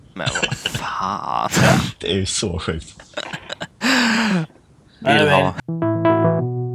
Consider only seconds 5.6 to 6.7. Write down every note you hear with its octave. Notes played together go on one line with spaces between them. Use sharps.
E3
A2 E4
E3
E4
A2 F#4
E3
B2